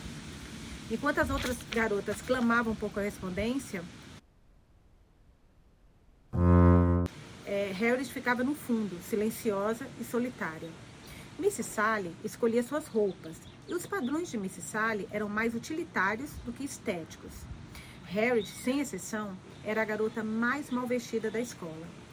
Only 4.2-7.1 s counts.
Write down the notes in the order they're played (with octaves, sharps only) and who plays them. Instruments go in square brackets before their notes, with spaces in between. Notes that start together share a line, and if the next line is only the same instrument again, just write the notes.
[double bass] F2